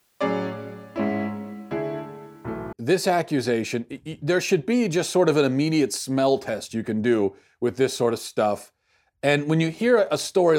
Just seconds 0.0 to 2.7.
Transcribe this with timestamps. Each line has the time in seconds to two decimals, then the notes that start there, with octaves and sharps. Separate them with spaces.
0.21 A2 F#3 C#4 G#4 D5
0.96 G#2 G#3 C#4 E4
1.71 D3 A3 E4 G#4
2.45 B1 A2 E3 A3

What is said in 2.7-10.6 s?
this accusation, there should be just sort of an immediate smell test you can do with this sort of stuff and when you hear a story